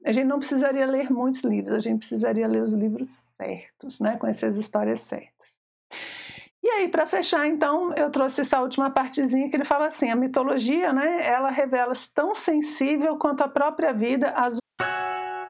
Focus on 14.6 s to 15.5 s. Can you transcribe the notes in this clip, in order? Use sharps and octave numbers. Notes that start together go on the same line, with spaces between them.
F#4 C#5 E5 F#5 G#5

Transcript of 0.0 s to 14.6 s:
A gente não precisaria ler muitos livros, a gente precisaria ler os livros certos, né? conhecer as histórias certas. E aí, para fechar, então, eu trouxe essa última partezinha que ele fala assim: a mitologia, né, ela revela-se tão sensível quanto a própria vida, as